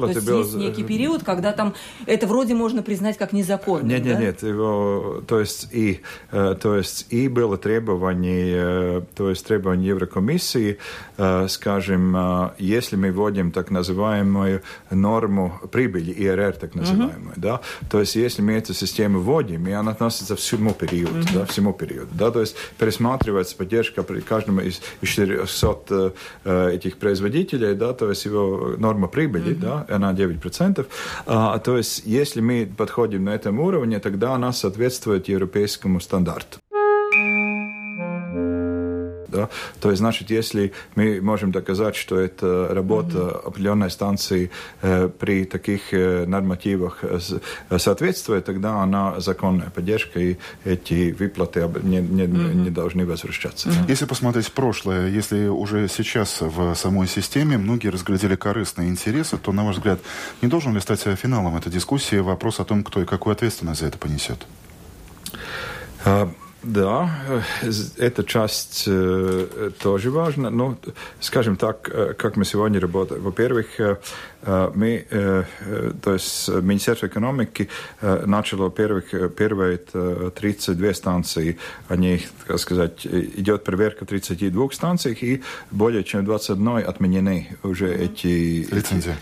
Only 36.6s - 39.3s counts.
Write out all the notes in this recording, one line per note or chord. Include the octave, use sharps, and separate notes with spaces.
G#4
G#3 D7 D#7
F3
F2